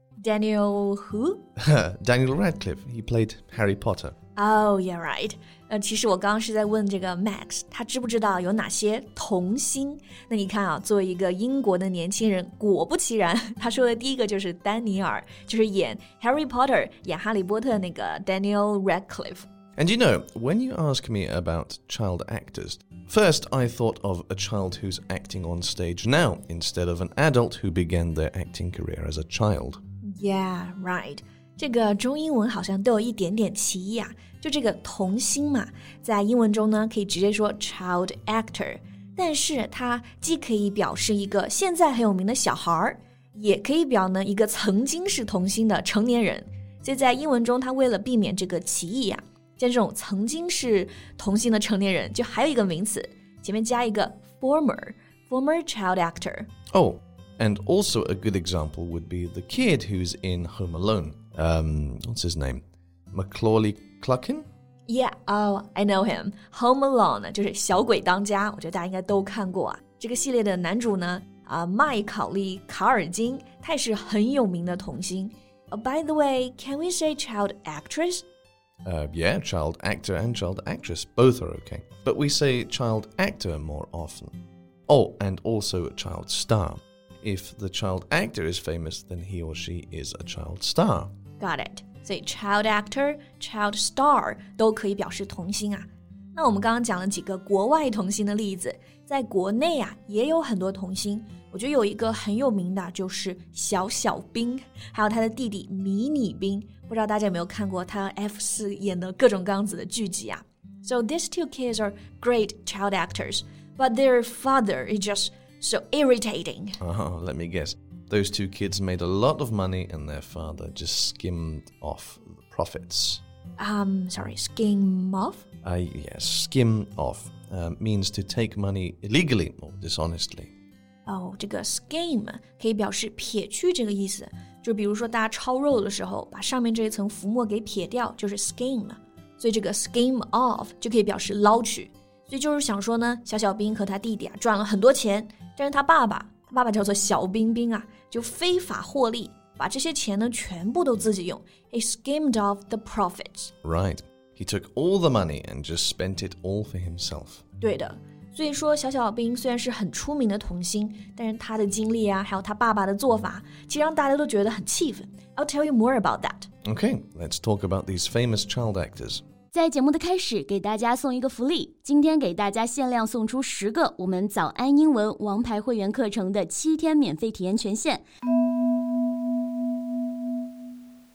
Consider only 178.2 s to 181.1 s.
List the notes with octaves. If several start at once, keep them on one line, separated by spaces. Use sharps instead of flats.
B3 E5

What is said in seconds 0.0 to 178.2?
Daniel who? Daniel Radcliffe. He played Harry Potter. Oh, yeah, right. 呃，其实我刚刚是在问这个 Max，他知不知道有哪些童星？那你看啊，作为一个英国的年轻人，果不其然，他说的第一个就是丹尼尔，就是演 Harry Potter 演哈利波特那个 Daniel Radcliffe。And you know, when you ask me about child actors, first I thought of a child who's acting on stage now instead of an adult who began their acting career as a child. Yeah, right. 这个中英文好像都有一点点歧义啊。就这个童星嘛，在英文中呢可以直接说 child actor，但是它既可以表示一个现在很有名的小孩儿，也可以表呢一个曾经是童星的成年人。所以在英文中，它为了避免这个歧义呀、啊，像这种曾经是童星的成年人，就还有一个名词，前面加一个 former former child actor。Oh. And also, a good example would be the kid who's in Home Alone. Um, what's his name? Macaulay Culkin? Yeah, oh, I know him. Home Alone by the way, can we say child actress? Uh, yeah, child actor and child actress both are okay, but we say child actor more often. Oh, and also child star if the child actor is famous, then he or she is a child star. Got it. So child actor、child star 都可以表示童星啊。那我们刚刚讲了几个国外童星的例子，在国内啊也有很多童星。我觉得有一个很有名的就是小小彬，还有他的弟弟迷你彬。不知道大家有没有看过他 F these two kids are great child actors, but their father is just so irritating. Oh, let me guess. Those two kids made a lot of money and their father just skimmed off the profits. Um, sorry, skim off? Uh, yes, skim off uh, means to take money illegally or dishonestly. 哦，这个 skim 可以表示撇去这个意思，就比如说大家抄肉的时候，把上面这一层浮沫给撇掉，就是 skim。所以这个 skim off 就可以表示捞取。这就是想说呢，小小彬和他弟弟啊赚了很多钱，但是他爸爸，他爸爸叫做小彬彬啊，就非法获利，把这些钱呢全部都自己用，he skimmed off the profits. Right. He took all the money and just spent it all for himself. 对的，所以说小小彬虽然是很出名的童星，但是他的经历啊，还有他爸爸的做法，其实让大家都觉得很气愤。I'll tell you more about that. Okay, let's talk about these famous child actors. 在节目的开始，给大家送一个福利。今天给大家限量送出十个我们早安英文王牌会员课程的七天免费体验权限，